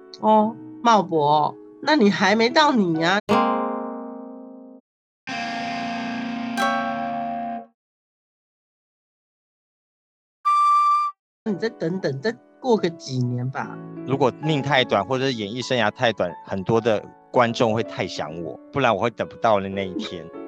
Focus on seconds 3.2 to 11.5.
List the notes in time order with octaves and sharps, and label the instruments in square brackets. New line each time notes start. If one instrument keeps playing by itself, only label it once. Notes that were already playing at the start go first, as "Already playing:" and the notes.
[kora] G#3 A#3 C4
[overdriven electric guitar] A#3 C4
[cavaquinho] C#5 E5 G5
[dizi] D6